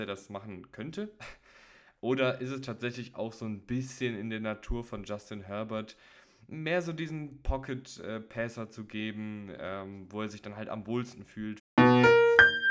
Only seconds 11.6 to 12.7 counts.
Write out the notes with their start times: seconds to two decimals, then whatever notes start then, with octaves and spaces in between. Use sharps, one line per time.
11.78 B2
12.03 A#4
12.39 G6